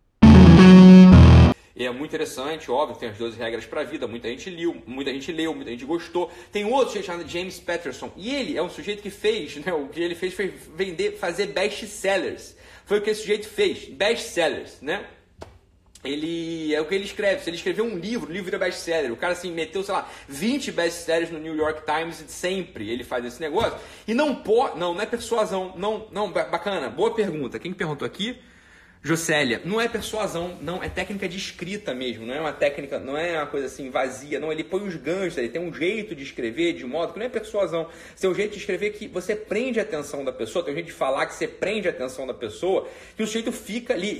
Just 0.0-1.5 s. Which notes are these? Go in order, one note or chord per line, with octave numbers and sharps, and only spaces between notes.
E2 C#3 A3
F#3
E3
F#3
E2 B2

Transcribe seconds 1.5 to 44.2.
E é muito interessante, óbvio, tem as 12 regras para a vida, muita gente leu, muita gente leu, muita gente gostou. Tem outro sujeito chamado James Patterson, e ele é um sujeito que fez, né, o que ele fez foi vender, fazer best-sellers. Foi o que esse sujeito fez, best-sellers, né? Ele é o que ele escreve. Se ele escreveu um livro, o livro vira best-seller. O cara assim meteu, sei lá, 20 best-sellers no New York Times sempre. Ele faz esse negócio. E não pode, não, não é persuasão. Não, não, bacana. Boa pergunta. Quem perguntou aqui? Jocélia, não é persuasão, não, é técnica de escrita mesmo, não é uma técnica, não é uma coisa assim vazia, não, ele põe os ganchos, ele tem um jeito de escrever de modo que não é persuasão, tem um jeito de escrever que você prende a atenção da pessoa, tem um jeito de falar que você prende a atenção da pessoa, que o sujeito fica ali.